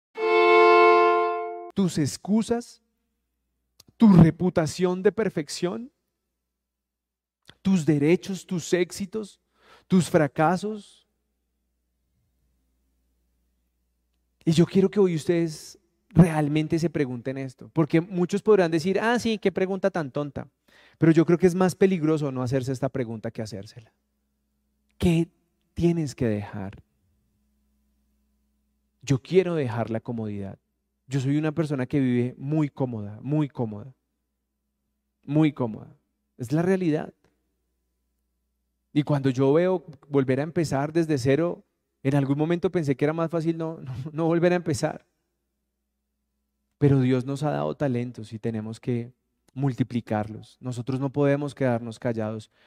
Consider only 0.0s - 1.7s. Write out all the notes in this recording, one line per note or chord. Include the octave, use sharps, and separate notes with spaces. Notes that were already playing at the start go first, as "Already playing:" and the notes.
F4 A4